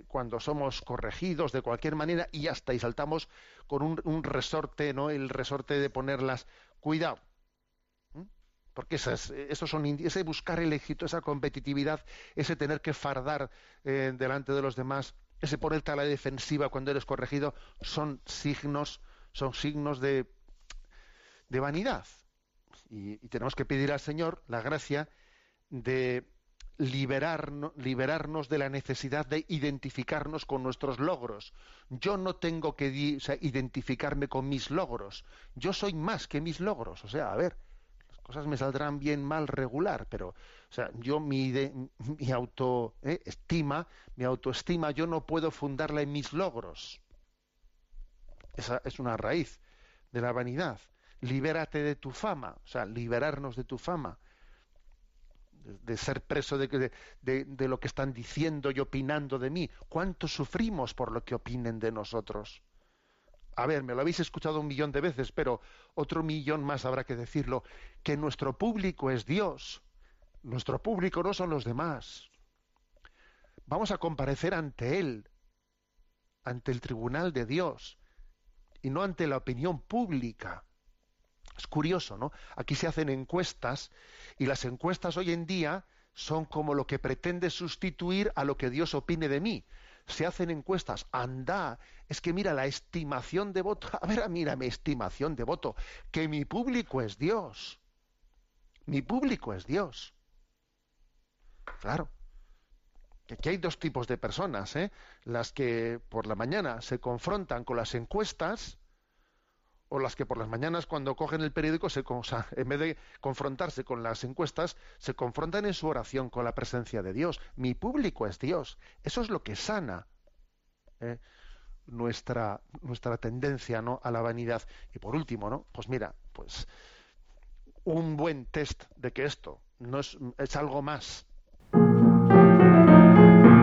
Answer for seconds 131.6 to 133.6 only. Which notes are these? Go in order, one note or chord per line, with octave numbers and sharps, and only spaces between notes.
A#2 F3 G#4
A#2 F3
A2 F3 G4
A2 F3 F#4
E4
A2 F3 D#4
A2 F3 G#4
A#2 F3